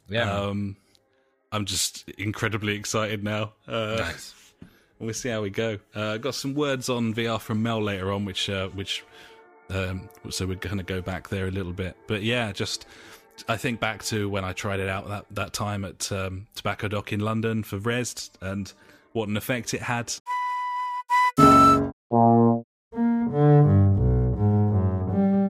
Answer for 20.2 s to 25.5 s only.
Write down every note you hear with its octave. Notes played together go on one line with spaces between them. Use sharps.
B5
B5
F#1 C#2 E6
A#2
A#3
D3
G2
B1
G#2
F#2
G3